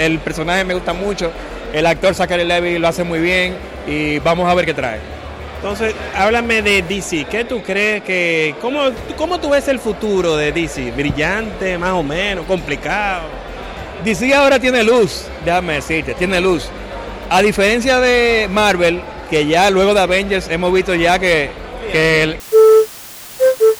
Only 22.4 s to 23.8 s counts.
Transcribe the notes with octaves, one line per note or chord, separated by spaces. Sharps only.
A4
C5
A4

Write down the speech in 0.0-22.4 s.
el personaje me gusta mucho, el actor Zachary Levy lo hace muy bien y vamos a ver qué trae. Entonces, háblame de DC. ¿Qué tú crees que... ¿Cómo, cómo tú ves el futuro de DC? ¿Brillante, más o menos? ¿Complicado? DC ahora tiene luz, déjame decirte, tiene luz. A diferencia de Marvel, que ya luego de Avengers hemos visto ya que, que,